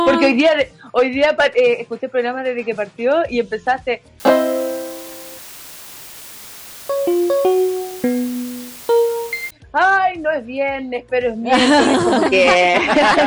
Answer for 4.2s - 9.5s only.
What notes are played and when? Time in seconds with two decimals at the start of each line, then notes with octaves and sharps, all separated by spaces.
4.25 C4 D4 E4 C5 D#5
6.89 C#5
7.07 F4
7.30 C#5
7.45 F#4
8.04 B3
8.89 A#4
9.33 C7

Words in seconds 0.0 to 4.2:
Porque hoy día, hoy día eh, escuché el programa desde que partió y empezaste...